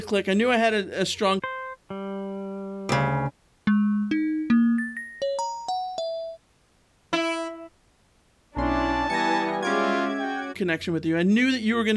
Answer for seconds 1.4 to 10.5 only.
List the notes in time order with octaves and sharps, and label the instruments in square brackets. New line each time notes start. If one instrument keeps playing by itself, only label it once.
[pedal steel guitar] C5
G3
[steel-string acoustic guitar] D2 C#3
[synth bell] G#3
D#4
A#3
A6
A#6
C#5
A#5
F#5
E5
[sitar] E4
[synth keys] B1 C6 [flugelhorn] C#4 [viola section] D4 E4 D5 [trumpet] A5
[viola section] E3 B3 G#5 [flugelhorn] G3 [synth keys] A#6 C#7
[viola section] G#3 F#4 E5 [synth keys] C#4 D6 G#6 [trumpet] F4
[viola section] F#4 [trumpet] G5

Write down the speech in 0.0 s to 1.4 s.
to click. I knew I had a, a strong